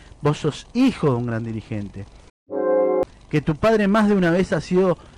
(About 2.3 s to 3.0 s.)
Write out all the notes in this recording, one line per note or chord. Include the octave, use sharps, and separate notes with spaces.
G#2 F#3 C#4 F#4 C5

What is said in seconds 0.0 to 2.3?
vos sos hijo de un gran dirigente.